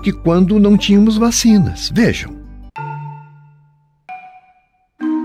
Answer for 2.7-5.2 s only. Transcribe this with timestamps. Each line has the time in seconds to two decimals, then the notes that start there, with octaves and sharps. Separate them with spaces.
2.76 D3 A5
4.09 F#5
5.01 B3 D#4 C6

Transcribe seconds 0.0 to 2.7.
que quando não tínhamos vacinas. Vejam,